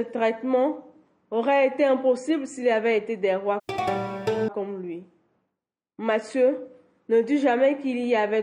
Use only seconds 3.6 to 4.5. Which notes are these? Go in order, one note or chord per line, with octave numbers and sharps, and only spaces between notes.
G4
F#4
G3
A3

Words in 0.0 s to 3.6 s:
traitement aurait été impossible s'il avait été des rois